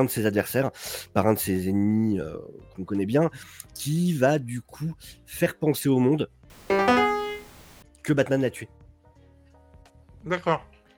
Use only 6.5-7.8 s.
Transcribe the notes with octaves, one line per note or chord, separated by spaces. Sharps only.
G3
G4
B3
G#4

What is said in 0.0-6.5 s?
de ses adversaires, par un de ses ennemis euh, qu'on connaît bien, qui va du coup faire penser au monde